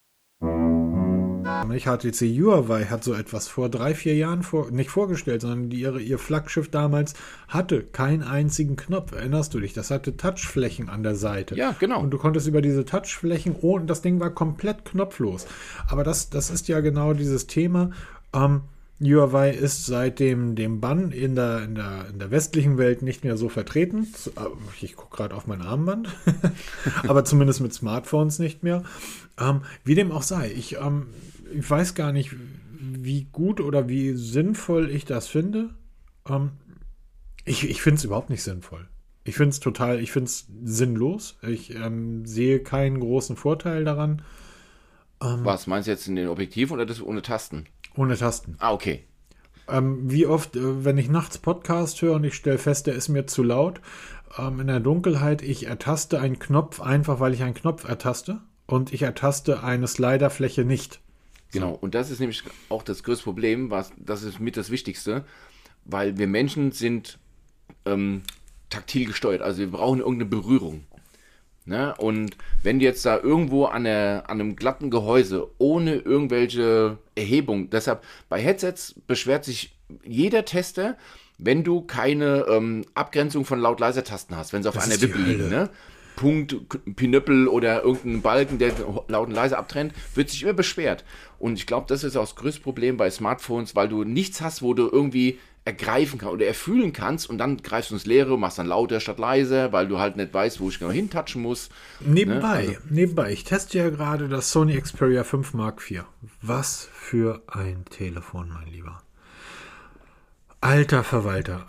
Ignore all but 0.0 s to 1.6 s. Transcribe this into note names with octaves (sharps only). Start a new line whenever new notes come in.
E2
F#2
C#4 E4 B4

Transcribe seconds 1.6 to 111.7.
nicht HTC Huawei hat so etwas vor drei, vier Jahren vor, nicht vorgestellt, sondern die, ihre, ihr Flaggschiff damals hatte keinen einzigen Knopf. Erinnerst du dich? Das hatte Touchflächen an der Seite. Ja, genau. Und du konntest über diese Touchflächen, oh, und das Ding war komplett knopflos. Aber das, das ist ja genau dieses Thema. Ähm, Huawei ist seit dem, Bann in der, in, der, in der westlichen Welt nicht mehr so vertreten. Äh, ich gucke gerade auf mein Armband, aber zumindest mit Smartphones nicht mehr. Ähm, wie dem auch sei, ich, ähm, ich weiß gar nicht, wie gut oder wie sinnvoll ich das finde. Ähm, ich ich finde es überhaupt nicht sinnvoll. Ich finde es total, ich finde es sinnlos. Ich ähm, sehe keinen großen Vorteil daran. Ähm, Was meinst du jetzt in den Objektiven oder das ohne Tasten? Ohne Tasten. Ah, okay. Ähm, wie oft, äh, wenn ich nachts Podcast höre und ich stelle fest, der ist mir zu laut, ähm, in der Dunkelheit, ich ertaste einen Knopf einfach, weil ich einen Knopf ertaste und ich ertaste eine Sliderfläche nicht. Genau, und das ist nämlich auch das größte Problem, was, das ist mit das Wichtigste, weil wir Menschen sind ähm, taktil gesteuert, also wir brauchen irgendeine Berührung. Ne? Und wenn du jetzt da irgendwo an, der, an einem glatten Gehäuse ohne irgendwelche Erhebung, deshalb bei Headsets beschwert sich jeder Tester, wenn du keine ähm, Abgrenzung von laut-leiser-Tasten hast, wenn sie auf Das einer Wippe liegen, ne? Punkt, Pinöppel oder irgendein Balken, der laut und leise abtrennt, wird sich immer beschwert. Und ich glaube, das ist auch das größte Problem bei Smartphones, weil du nichts hast, wo du irgendwie ergreifen kannst oder erfühlen kannst und dann greifst du ins Leere, machst dann lauter statt leiser, weil du halt nicht weißt, wo ich genau hintatschen muss. Nebenbei, Ne? nebenbei, ich teste ja gerade das Sony Xperia 5 Mark IV. Was für ein Telefon, mein Lieber. Alter Verwalter.